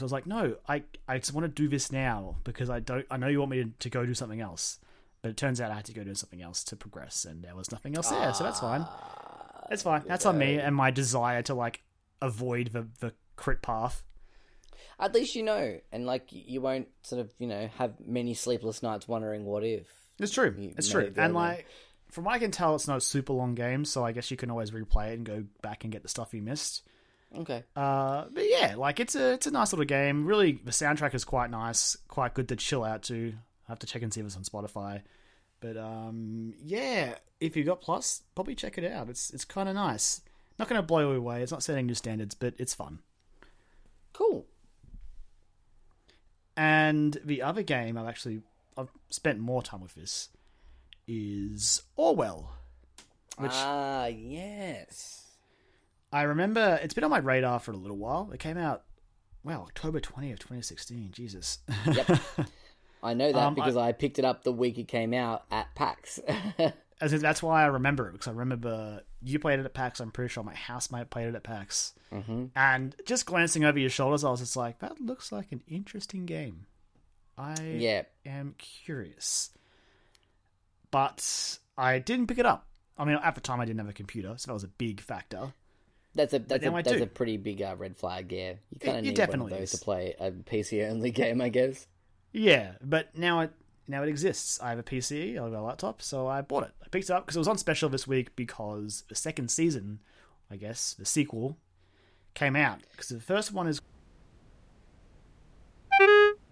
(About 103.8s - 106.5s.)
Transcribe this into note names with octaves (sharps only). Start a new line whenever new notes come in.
G5
G4
G#4